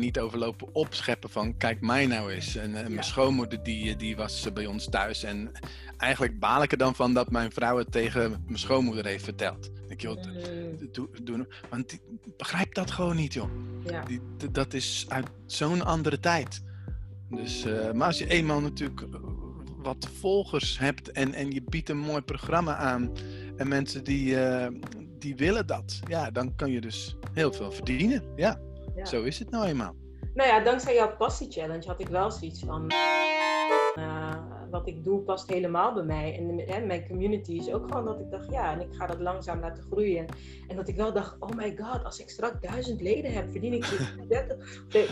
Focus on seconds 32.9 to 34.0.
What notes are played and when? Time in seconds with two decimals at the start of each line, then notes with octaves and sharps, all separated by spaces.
32.91 D#4 F4 G5
33.40 A5 C6
33.70 A4 B4 D5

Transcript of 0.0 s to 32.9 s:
niet over lopen opscheppen van, kijk mij nou eens. En eh, mijn Ja. schoonmoeder die, die was eh, bij ons thuis. En eigenlijk baal ik er dan van dat mijn vrouw het tegen mijn schoonmoeder heeft verteld. Ik joh, Mm, doe, doe, want die begrijpt dat gewoon niet joh. ja. Die, dat is uit zo'n andere tijd. Dus, eh, maar als je eenmaal natuurlijk eh, wat volgers hebt en, en je biedt een mooi programma aan en mensen die, eh, die willen dat, ja, dan kan je dus heel veel verdienen. Ja, Ja. zo is het nou eenmaal. Nou ja, dankzij jouw passie challenge had ik wel zoiets van